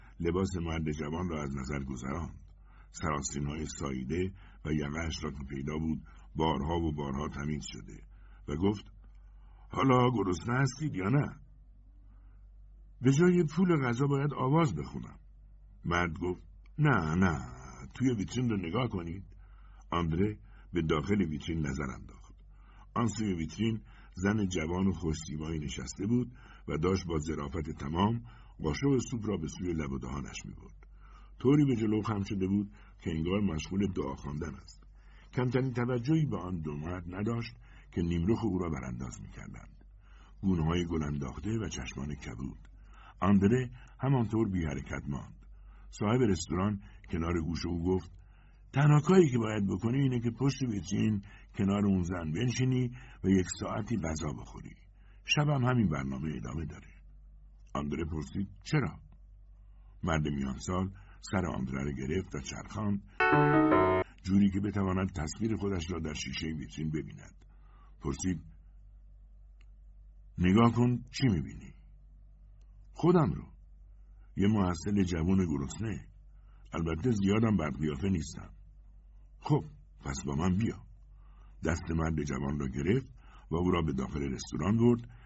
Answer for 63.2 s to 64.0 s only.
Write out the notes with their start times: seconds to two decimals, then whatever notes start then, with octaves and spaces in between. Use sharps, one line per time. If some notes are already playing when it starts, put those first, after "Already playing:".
Already playing: F#4 A4
63.32 D3
63.53 D#4
63.71 F#2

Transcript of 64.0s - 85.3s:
جوری که بتواند تصویر خودش را در شیشه ویترین ببیند. پرسید نگاه کن چی می‌بینی؟ خودم رو. یه محصل جوون گرسنه. البته زیادم بر نیستم. خب پس با من بیا. دست مرد جوان را گرفت و او را به داخل رستوران برد